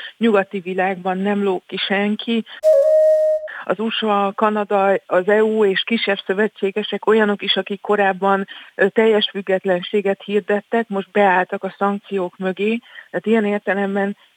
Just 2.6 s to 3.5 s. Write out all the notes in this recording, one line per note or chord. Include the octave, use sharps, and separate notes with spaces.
D#5
C#5
D#5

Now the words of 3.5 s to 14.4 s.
Az USA, Kanada, az EU és kisebb szövetségesek olyanok is, akik korábban teljes függetlenséget hirdettek, most beálltak a szankciók mögé. Tehát ilyen értelemben